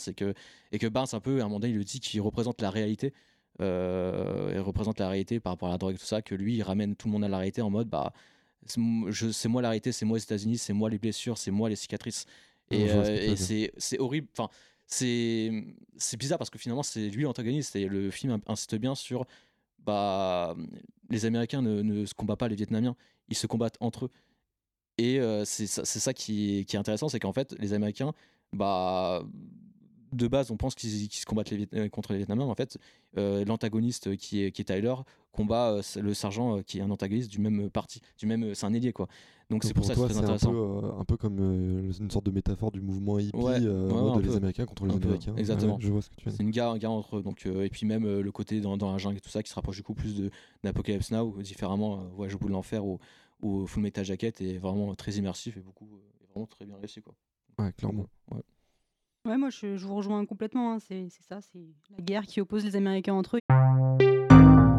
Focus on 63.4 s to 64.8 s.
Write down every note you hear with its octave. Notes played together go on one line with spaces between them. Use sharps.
C3
G4
B1 G#2 D#3 C4 D6 F#6
A#2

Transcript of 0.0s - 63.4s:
et que et que Barnes un peu à un moment donné il le dit qu'il représente la réalité. Il représente la réalité par rapport à la drogue et tout ça que lui il ramène tout le monde à la réalité en mode bah c'est moi la réalité c'est moi les États-Unis c'est moi les blessures c'est moi les cicatrices. Et, euh, et c'est horrible enfin c'est bizarre parce que finalement c'est lui l'antagoniste et le film insiste bien sur bah les Américains ne, ne se combattent pas les Vietnamiens ils se combattent entre eux. Et euh, c'est ça, ça qui, qui est intéressant c'est qu'en fait les Américains bah de base on pense qu'ils se combattent les Viet- euh, contre les Vietnamiens mais en fait euh, l'antagoniste qui est, qui est Tyler combat euh, le sergent qui est un antagoniste du même parti du même c'est un ailier quoi donc c'est pour ça que toi, c'est un intéressant peu, euh, un peu comme euh, une sorte de métaphore du mouvement hippie, Ouais, euh, les. Américains contre les Américains. exactement. Je vois ce que tu. C'est une guerre, guerre entre eux. Donc, et puis même le côté dans, dans la jungle et tout ça qui se rapproche du coup plus de d'Apocalypse Now, différemment, Voyage au bout de l'enfer ou, ou Full Metal Jacket est vraiment très immersif et beaucoup, est vraiment très bien réussi quoi. Ouais, clairement. Ouais. Ouais, moi je, je vous rejoins complètement. hein. C'est ça, c'est la guerre qui oppose les Américains entre eux.